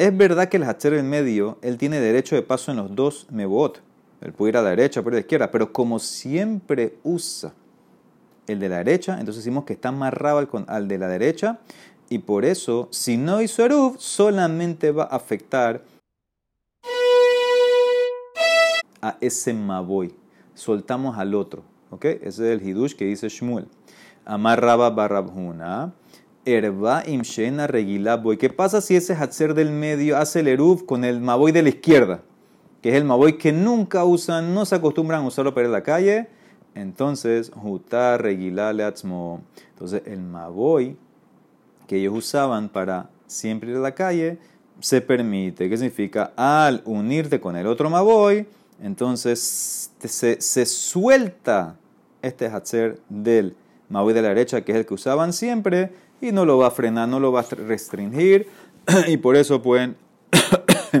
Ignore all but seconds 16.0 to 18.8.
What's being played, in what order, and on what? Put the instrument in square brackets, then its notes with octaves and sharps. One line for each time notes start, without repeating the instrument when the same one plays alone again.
[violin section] B4
E5